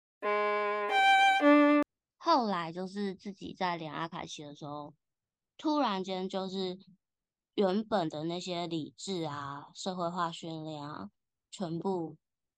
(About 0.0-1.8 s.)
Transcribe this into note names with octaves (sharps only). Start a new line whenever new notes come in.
G#3
G5
D4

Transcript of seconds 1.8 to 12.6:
后来就是自己在连阿卡西的时候，突然间就是原本的那些理智啊、社会化训练啊，全部